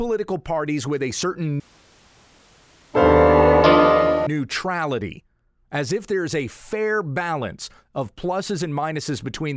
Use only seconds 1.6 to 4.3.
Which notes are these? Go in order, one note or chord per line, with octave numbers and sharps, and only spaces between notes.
D#2 B3 D4 A4 C5 F5
F3 D4 F4 D#5